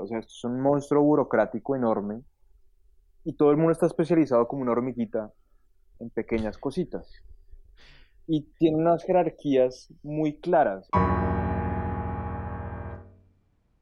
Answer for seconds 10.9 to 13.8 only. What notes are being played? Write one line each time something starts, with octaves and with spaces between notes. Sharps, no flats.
D#1 A#1 F#2 B5 C#6